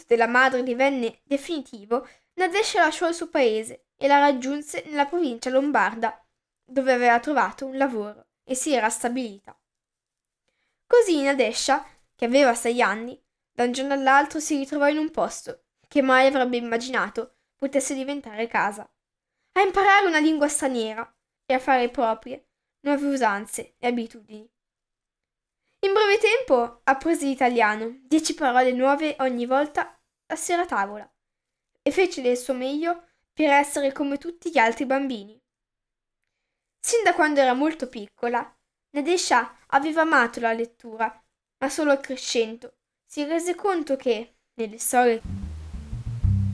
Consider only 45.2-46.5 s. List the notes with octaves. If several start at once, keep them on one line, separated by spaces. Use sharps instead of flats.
F#2 G3
D#2
D2
A#2
A#2
C2 G2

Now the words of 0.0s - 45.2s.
della madre divenne definitivo, Nadesha lasciò il suo paese e la raggiunse nella provincia lombarda, dove aveva trovato un lavoro e si era stabilita. Così Nadesha, che aveva sei anni, da un giorno all'altro si ritrovò in un posto che mai avrebbe immaginato potesse diventare casa, a imparare una lingua straniera e a fare proprie nuove usanze e abitudini. In breve tempo apprese l'italiano, dieci parole nuove ogni volta a sera a tavola, e fece del suo meglio per essere come tutti gli altri bambini. Sin da quando era molto piccola, Nadesha aveva amato la lettura, ma solo crescendo si rese conto che, nelle storie